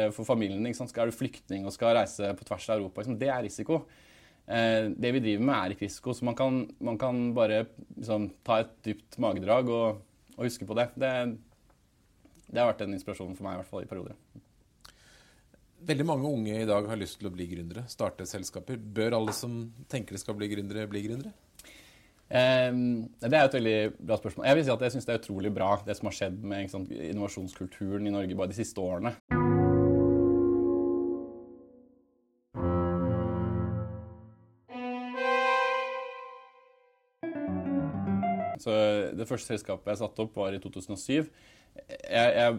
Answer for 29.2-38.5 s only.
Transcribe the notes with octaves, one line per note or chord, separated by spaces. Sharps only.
G#1 D#2 G#3 A#3 B3 C#4 F4
F2
F2 A2
B3
B4 C5 G5
E4
D4
F#2
C#4
D#2
G2
G3
F5
E5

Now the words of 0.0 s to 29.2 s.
eh, for familien, ikke sant? skal du flyktning og skal reise på tvers av Europa, liksom. det er risiko. Eh, det vi driver med, er ikke risiko, så man kan, man kan bare liksom, ta et dypt magedrag og og huske på det. det. det. har vært en inspirasjon for meg i hvert fall i perioder. Veldig mange unge i dag har lyst til å bli gründere, starte selskaper. Bør alle som tenker de skal bli gründere, bli gründere? Um, det er et veldig bra spørsmål. Jeg vil si at jeg synes Det er utrolig bra det som har skjedd med sant, innovasjonskulturen i Norge bare de siste årene.